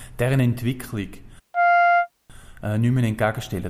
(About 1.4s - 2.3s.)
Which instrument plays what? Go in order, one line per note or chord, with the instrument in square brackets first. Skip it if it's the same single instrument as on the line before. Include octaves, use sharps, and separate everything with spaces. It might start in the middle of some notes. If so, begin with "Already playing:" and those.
[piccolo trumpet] F5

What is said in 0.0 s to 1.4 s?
deren Entwicklung